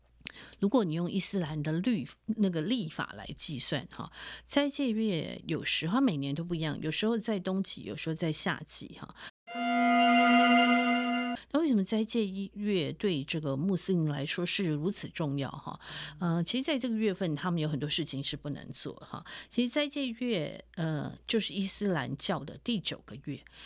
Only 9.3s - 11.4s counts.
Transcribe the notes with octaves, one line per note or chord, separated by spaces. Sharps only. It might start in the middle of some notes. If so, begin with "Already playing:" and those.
B3 F5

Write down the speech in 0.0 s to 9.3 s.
如果你用伊斯兰的律那个历法来计算哈，斋戒月有时候每年都不一样，有时候在冬季，有时候在夏季哈。